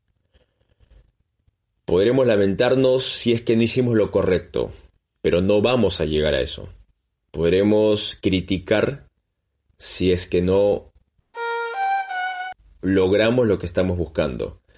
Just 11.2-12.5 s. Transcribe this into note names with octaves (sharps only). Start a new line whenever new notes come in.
A#4
G5
F#5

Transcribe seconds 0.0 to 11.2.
Podremos lamentarnos si es que no hicimos lo correcto, pero no vamos a llegar a eso. Podremos criticar si es que no